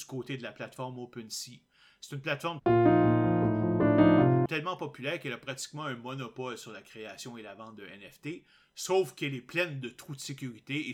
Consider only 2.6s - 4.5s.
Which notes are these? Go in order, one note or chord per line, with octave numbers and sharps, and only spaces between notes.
A#2 F4
F3 D#4
A#2
F3
A2
F3
A2 D4
F3 D#4
C3 F4